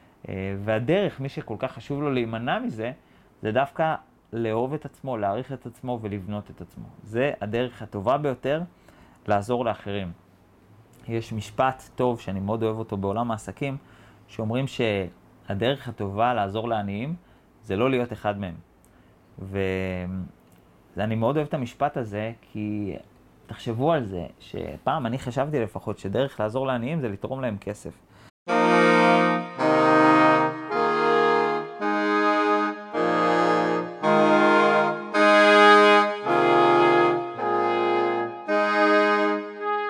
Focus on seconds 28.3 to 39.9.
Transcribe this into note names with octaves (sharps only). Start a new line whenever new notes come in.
F3 A#3 D#4
C3 D#3 A#3 D#4
D#3 A#3 F4 G#4
G#3 D#4 G#4
A#2 F3 A#3 D#4 G#4
D#3 G#3 F4
G#3 D#4 G#4
C3 D#3 A#3 F4 G#4
A#2 G#3 C4 F4 G#4
G#3 D#4 G#4
G#4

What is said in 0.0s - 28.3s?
אה, והדרך, מי שכל כך חשוב לו להימנע מזה, זה דווקא לאהוב את עצמו, להעריך את עצמו ולבנות את עצמו. זה הדרך הטובה ביותר לעזור לאחרים. יש משפט טוב שאני מאוד אוהב אותו בעולם העסקים, שאומרים שהדרך הטובה לעזור לעניים זה לא להיות אחד מהם. ואני מאוד אוהב את המשפט הזה, כי תחשבו על זה, שפעם אני חשבתי לפחות שדרך לעזור לעניים זה לתרום להם כסף.